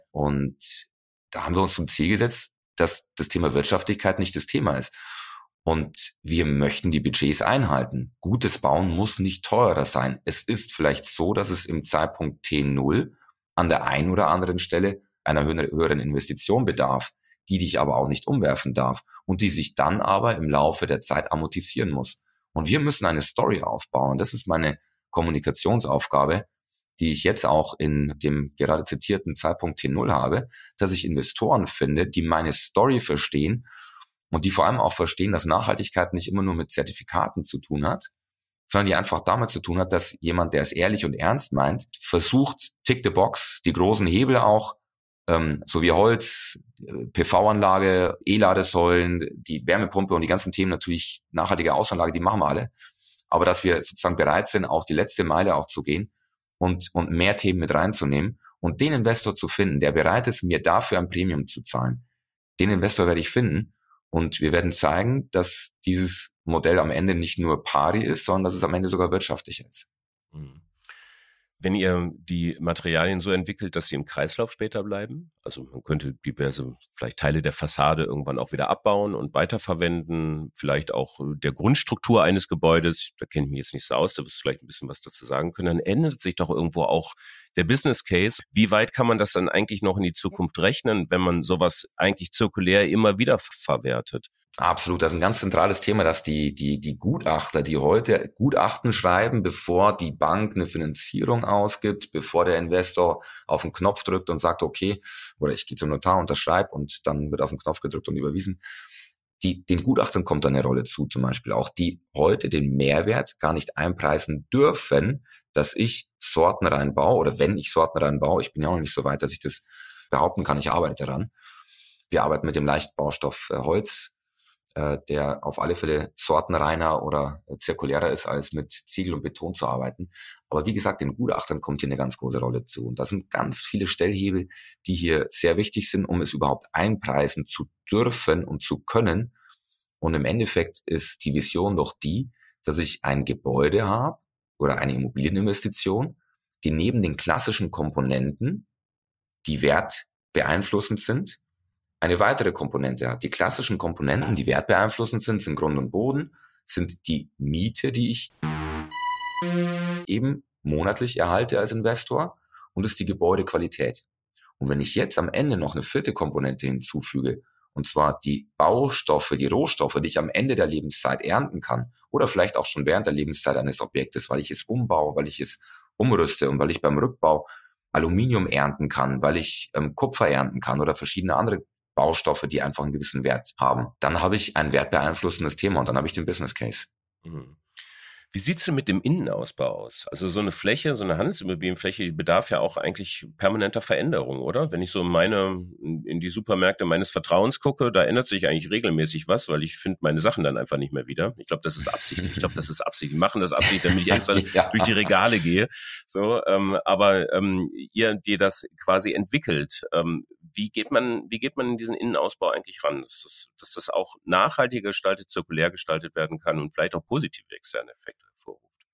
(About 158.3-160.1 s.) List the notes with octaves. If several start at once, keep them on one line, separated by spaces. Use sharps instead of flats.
D#2
B5
F3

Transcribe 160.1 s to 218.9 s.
eben monatlich erhalte als Investor und ist die Gebäudequalität. Und wenn ich jetzt am Ende noch eine vierte Komponente hinzufüge, und zwar die Baustoffe, die Rohstoffe, die ich am Ende der Lebenszeit ernten kann oder vielleicht auch schon während der Lebenszeit eines Objektes, weil ich es umbaue, weil ich es umrüste und weil ich beim Rückbau Aluminium ernten kann, weil ich ähm, Kupfer ernten kann oder verschiedene andere Baustoffe, die einfach einen gewissen Wert haben. Dann habe ich ein wertbeeinflussendes Thema und dann habe ich den Business Case. Mhm. Wie sieht's denn mit dem Innenausbau aus? Also so eine Fläche, so eine Handelsimmobilienfläche, die bedarf ja auch eigentlich permanenter Veränderung, oder? Wenn ich so meine, in die Supermärkte meines Vertrauens gucke, da ändert sich eigentlich regelmäßig was, weil ich finde meine Sachen dann einfach nicht mehr wieder. Ich glaube, das ist absichtlich. Ich glaube, das ist absichtlich. Die machen das absichtlich, damit ich extra ja. durch die Regale gehe. So, ähm, aber ähm, ihr, die das quasi entwickelt, ähm, wie geht man, wie geht man in diesen Innenausbau eigentlich ran, dass das, dass das auch nachhaltiger gestaltet, zirkulär gestaltet werden kann und vielleicht auch positive externe Effekte hervorruft?